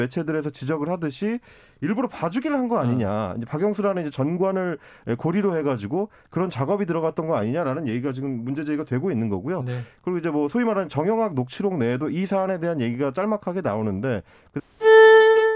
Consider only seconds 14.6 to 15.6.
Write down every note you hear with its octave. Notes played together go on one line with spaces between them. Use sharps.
A4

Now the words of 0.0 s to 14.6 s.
매체들에서 지적을 하듯이 일부러 봐주기를 한거 아니냐. 어. 이제 박영수라는 이제 전관을 고리로 해가지고 그런 작업이 들어갔던 거 아니냐라는 얘기가 지금 문제 제기가 되고 있는 거고요. 네. 그리고 이제 뭐 소위 말하는 정영학 녹취록 내에도 이 사안에 대한 얘기가 짤막하게 나오는데 그